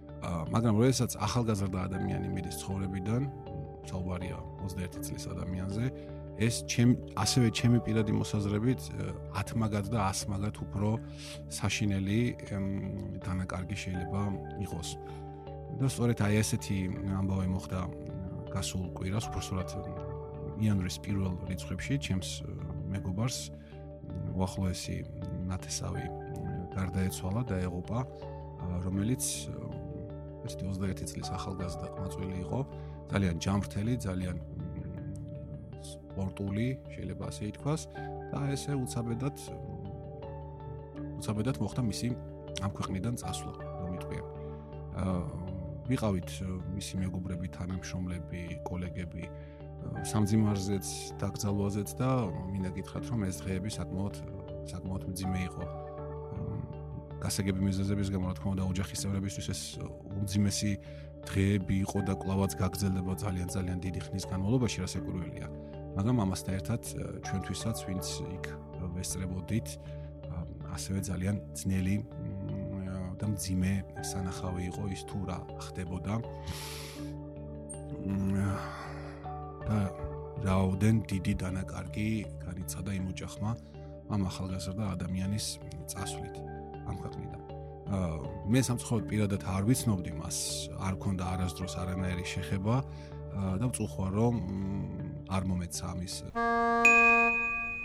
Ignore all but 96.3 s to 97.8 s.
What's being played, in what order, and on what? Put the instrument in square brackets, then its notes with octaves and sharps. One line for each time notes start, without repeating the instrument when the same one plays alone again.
[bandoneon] A#3
[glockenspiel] D#7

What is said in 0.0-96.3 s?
მაგრამ როდესაც ახალგაზრდა ადამიანი მიდის ცხოვრებიდან საუბარია 21 წლის ადამიანზე ეს ჩემ ასევე ჩემი პირადი მოსაზრებით 10 მაგად და 100 მაგად უფრო საშინელი დანაკარგი შეიძლება იყოს. და სწორედ აი ესეთი ამბავი მოხდა გასულ კვირას, უბრალოდ იანვრის პირველ რიცხვებში ჩემს მეგობარს უახლოესი ნათესავი გარდაეცვალა და ეღოპა, რომელიც ეს 21 წლის ახალგაზრდა ყმაწვილი იყო, ძალიან ჯამრთელი, ძალიან სპორტული, შეიძლება ასე ითქვას, და ესე უცაბედად უცაბედად მოხდა მისი ამ ქვეყნიდან წასვლა, რომ იტყვია. აა ვიყავით მისი მეგობრები, თანამშრომლები, კოლეგები სამძიმარზეც, დაკრძალვაზეც და მინდა გითხრათ, რომ ეს დღეები საკმაოდ საკმაოდ მძიმე იყო. გასაგები მიზეზების გამო, რა თქმა უნდა, ოჯახის წევრებისთვის ეს უმძიმესი დღეები იყო და კლავაც გაგრძელდება ძალიან ძალიან დიდი ხნის განმავლობაში, რა სეკურველია. მაგრამ ამასთან ერთად ჩვენთვისაც, ვინც იქ ვესწრებოდით, ასევე ძალიან ძნელი და მძიმე სანახავი იყო ის თუ რა ხდებოდა. და რაოდენ დიდი დანაკარგი განიცადა იმ ოჯახმა ამ ახალგაზრდა ადამიანის წასვლით ამ ქვეყნიდან. აა მე სამწუხაროდ პირადად არ ვიცნობდი მას, არ ქონდა არასდროს არანაირი შეხება და ვწუხარ რომ არ მომეცა ამის